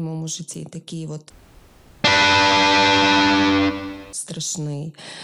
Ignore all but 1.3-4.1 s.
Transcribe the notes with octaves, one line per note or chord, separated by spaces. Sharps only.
D4 B4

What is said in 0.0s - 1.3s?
в моєму житті, такий от